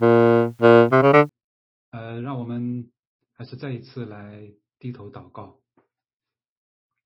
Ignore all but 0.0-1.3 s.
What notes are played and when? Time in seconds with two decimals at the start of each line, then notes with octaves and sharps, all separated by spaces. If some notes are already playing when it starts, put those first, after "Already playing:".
0.02 A#2
0.62 A#2
0.92 C3
1.02 C#3
1.13 D3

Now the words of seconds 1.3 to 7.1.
呃，让我们还是再一次来低头祷告。